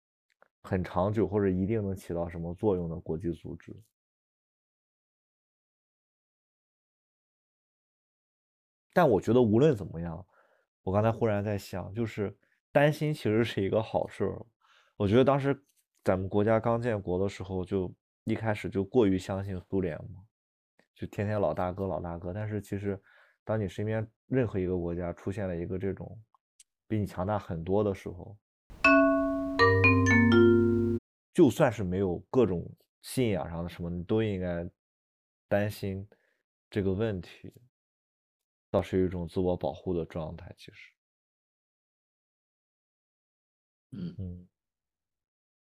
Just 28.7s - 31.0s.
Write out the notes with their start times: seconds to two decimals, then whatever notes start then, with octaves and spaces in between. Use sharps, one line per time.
28.84 C#4 E5 F#6
29.59 G2 A#4 D6
29.84 C4
30.06 A#3 A6
30.32 F4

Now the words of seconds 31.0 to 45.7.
就算是没有各种信仰上的什么，你都应该担心这个问题，倒是一种自我保护的状态。其实，嗯嗯。